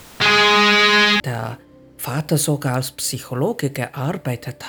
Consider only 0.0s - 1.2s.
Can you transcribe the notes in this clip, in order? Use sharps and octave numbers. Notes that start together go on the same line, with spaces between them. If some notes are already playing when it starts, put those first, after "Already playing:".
G#3 G#4